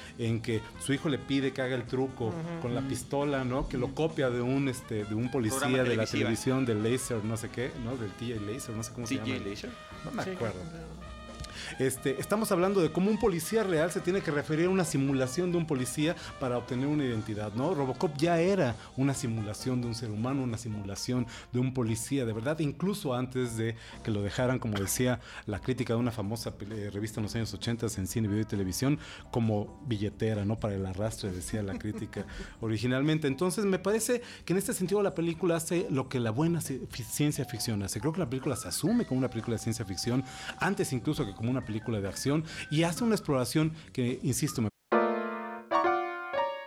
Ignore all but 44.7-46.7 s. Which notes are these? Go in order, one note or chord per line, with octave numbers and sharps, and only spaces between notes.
A3 A#3 F4 B4 D5 D#5
E4 D5 F#5 A#5 C#6
F4 D5 F#5 D6
C#5 D5 A#5